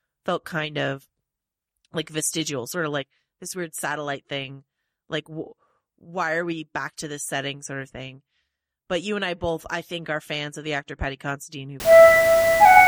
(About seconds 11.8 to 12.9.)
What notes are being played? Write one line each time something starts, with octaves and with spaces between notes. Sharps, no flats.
E5
G#5
F#5